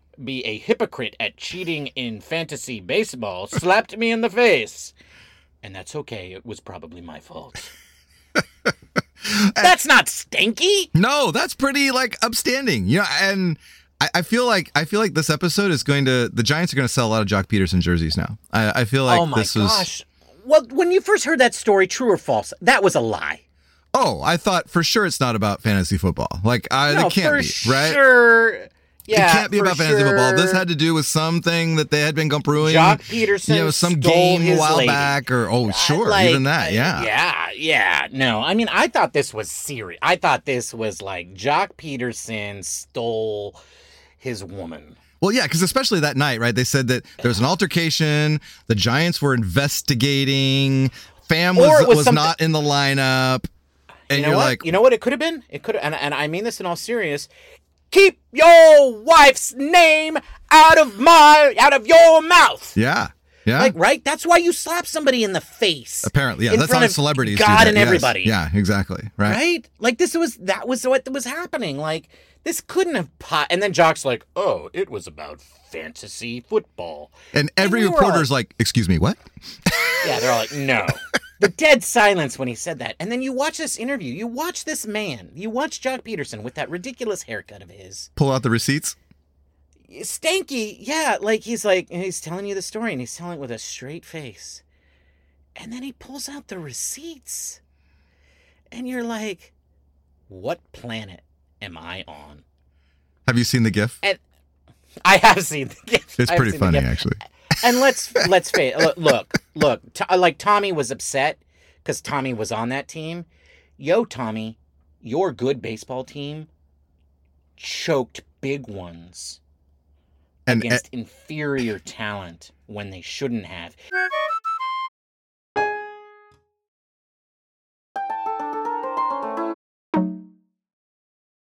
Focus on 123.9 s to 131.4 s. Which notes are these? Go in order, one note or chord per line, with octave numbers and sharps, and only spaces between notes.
F#4 F#5 G6 G#6
D5 D#5 C#6
E6
E6
C6
G#4 G#5
G5
A5
A4
D4
A4
A#4
C5
C6
C#4
A3
E4
F#3 A3 D#4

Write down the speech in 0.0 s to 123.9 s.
be a hypocrite at cheating in fantasy baseball slapped me in the face. And that's okay. It was probably my fault. that's not stinky. No, that's pretty like upstanding. You know, and I, I feel like I feel like this episode is going to the Giants are going to sell a lot of Joc Pederson jerseys now. I, I feel like oh my this was. gosh. Well, when you first heard that story, true or false, that was a lie. Oh, I thought for sure it's not about fantasy football. Like, I, no, it can't for be, right? Sure. Yeah, it can't be about fantasy football. This had to do with something that they had been going brewing. Joc Pederson you know, some game a while lady. back, or oh, sure, Like, even that, uh, yeah. yeah, yeah. No, I mean, I thought this was serious. I thought this was like Joc Pederson stole his woman. Well, yeah, because especially that night, right? They said that there was an altercation. The Giants were investigating. Fam was, was was not in the lineup, and You know what? like, you know what it could have been? It could, and and I mean this in all serious. Keep your wife's name out of my out of your mouth. yeah, yeah. Like right? That's why you slap somebody in the face. Apparently, yeah. That's how celebrities do God and yes. everybody. Yeah, exactly. Right. right? Like this was that was what was happening. Like this couldn't have pot. And then Joc's like, "Oh, it was about fantasy football." And every we were reporter's like, "Excuse me, what?" Yeah, they're all like, "No." The dead silence when he said that. And then you watch this interview. You watch this man. You watch Joc Pederson with that ridiculous haircut of his. Pull out the receipts. Stanky, yeah, like he's like he's telling you the story and he's telling it with a straight face. And then he pulls out the receipts. And you're like, "What planet am I on?" Have you seen the GIF? And I have seen the gif. It's pretty funny, actually. And let's let's face look look look to, like Tommy was upset because Tommy was on that team. Yo, Tommy, your good baseball team choked big ones And against inferior talent when they shouldn't have.